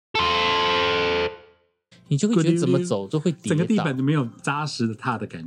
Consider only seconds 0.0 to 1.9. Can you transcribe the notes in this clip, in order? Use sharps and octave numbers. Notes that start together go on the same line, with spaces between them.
A4 C5